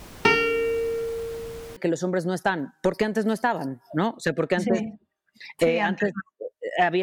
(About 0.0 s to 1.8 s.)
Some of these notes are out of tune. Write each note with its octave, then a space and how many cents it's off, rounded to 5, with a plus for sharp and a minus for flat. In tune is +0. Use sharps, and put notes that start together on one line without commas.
A#4 -25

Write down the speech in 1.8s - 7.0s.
que los hombres no están, porque antes no estaban, ¿no? O sea, porque antes, eh, antes había